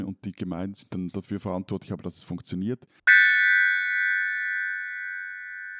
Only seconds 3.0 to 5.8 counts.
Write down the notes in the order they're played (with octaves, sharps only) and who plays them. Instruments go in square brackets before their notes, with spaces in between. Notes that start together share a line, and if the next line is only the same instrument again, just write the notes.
[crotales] F#6 G6 A6 B6 C#7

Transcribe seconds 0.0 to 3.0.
und die Gemeinden sind dann dafür verantwortlich, aber dass es funktioniert.